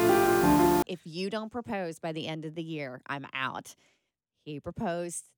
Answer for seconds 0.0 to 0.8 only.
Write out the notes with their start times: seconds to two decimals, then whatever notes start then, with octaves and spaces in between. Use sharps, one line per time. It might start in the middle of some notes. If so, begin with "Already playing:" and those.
Already playing: A#1 A2 A3 F4
0.09 G4
0.26 F4
0.43 D2 D3 F3
0.59 F4